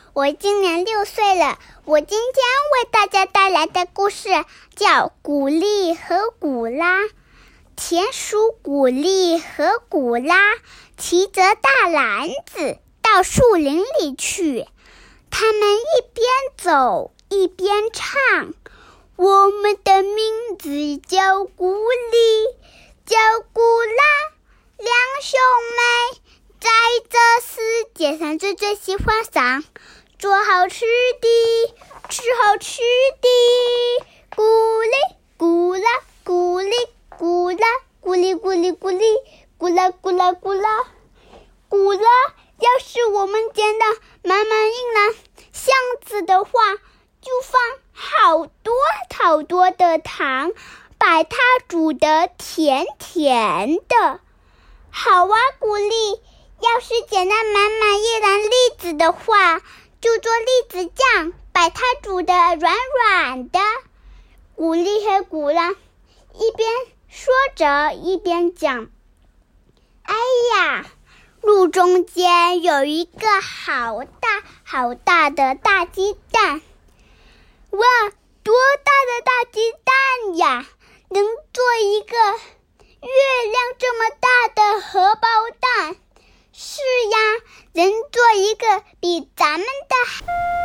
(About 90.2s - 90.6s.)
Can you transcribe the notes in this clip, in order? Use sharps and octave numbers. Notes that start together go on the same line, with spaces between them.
F5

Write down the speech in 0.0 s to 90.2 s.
我今年六岁了。我今天为大家带来的故事叫《古丽和古拉》。田鼠古丽和古拉提着大篮子到树林里去，他们一边走一边唱：“我们的名字叫古丽，叫古拉，两兄妹。”在这世界上，最最喜欢上做好吃的，吃好吃的。咕哩咕啦，咕哩咕啦，咕哩咕哩咕哩，咕啦咕啦咕啦，咕啦。要是我们捡到满满一篮箱子的话，就放好多好多的糖，把它煮得甜甜的。好啊，鼓励。要是捡到满满一篮栗子的话，就做栗子酱，把它煮的软软的。古丽和古拉一边说着，一边讲：“哎呀，路中间有一个好大好大的大鸡蛋！哇，多大的大鸡蛋呀！能做一个月亮这么大的荷包蛋！”是呀，能做一个比咱们的